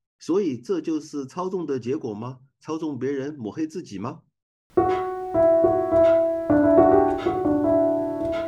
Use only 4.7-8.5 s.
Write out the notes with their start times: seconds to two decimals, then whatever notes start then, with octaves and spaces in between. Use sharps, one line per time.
4.77 F#4
5.34 E4
5.64 F#4
5.92 E4
6.50 D4
6.64 E4
6.78 F#4
6.91 G4
7.26 F#4
7.45 D4
7.64 E4
8.20 E4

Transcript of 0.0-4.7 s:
所以这就是操纵的结果吗？操纵别人抹黑自己吗？